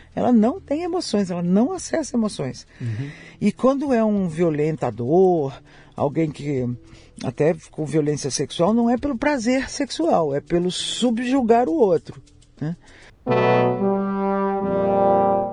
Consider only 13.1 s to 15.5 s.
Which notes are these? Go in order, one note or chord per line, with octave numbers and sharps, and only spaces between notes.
B2 F#3 G3 A3 B3
G3
F2 A#2 G3